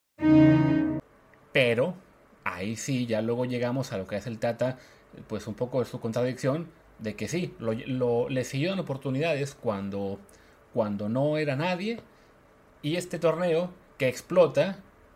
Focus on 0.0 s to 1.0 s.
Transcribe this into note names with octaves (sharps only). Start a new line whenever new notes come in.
E2 C#3 E3 D#4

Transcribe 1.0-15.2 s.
Pero ahí sí, ya luego llegamos a lo que es el Tata, pues un poco de su contradicción, de que sí, le siguieron oportunidades cuando, cuando no era nadie. Y este torneo que explota,